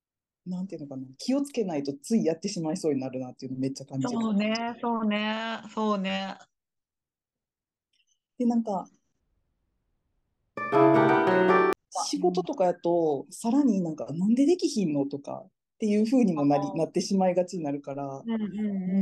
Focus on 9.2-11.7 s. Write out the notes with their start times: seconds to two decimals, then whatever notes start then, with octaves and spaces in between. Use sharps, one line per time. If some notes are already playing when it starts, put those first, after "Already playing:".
10.57 D5
10.72 C#3 D4 E4
10.94 D4 G4 A#4 F#5
11.08 B3 A#4 F#5 G5
11.27 F#3 C5
11.48 F#4 G4 A4 D5